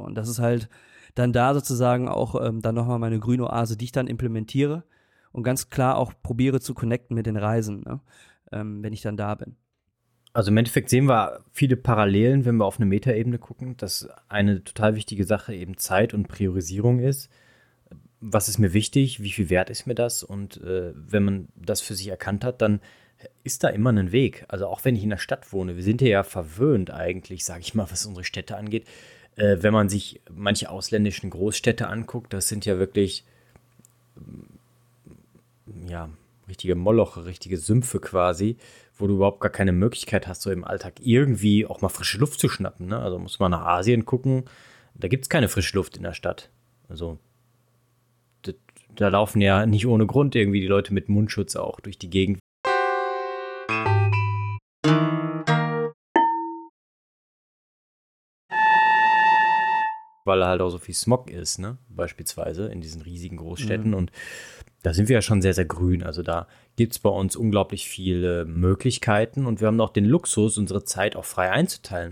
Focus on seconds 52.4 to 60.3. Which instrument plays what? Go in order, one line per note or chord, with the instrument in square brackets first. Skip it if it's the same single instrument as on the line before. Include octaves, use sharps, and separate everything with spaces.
[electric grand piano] F#4 G4 C5
A2 D#7 E7
[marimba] G#2 [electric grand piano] G4
[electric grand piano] B5 D7 E7
[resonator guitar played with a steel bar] D#3 E3
D#3 A#3 A#4
[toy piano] E4
[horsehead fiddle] A5 A#5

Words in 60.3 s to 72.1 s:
weil halt auch so viel Smog ist, ne? Beispielsweise in diesen riesigen Großstädten. Mhm. Und da sind wir ja schon sehr, sehr grün. Also da gibt es bei uns unglaublich viele Möglichkeiten und wir haben auch den Luxus, unsere Zeit auch frei einzuteilen.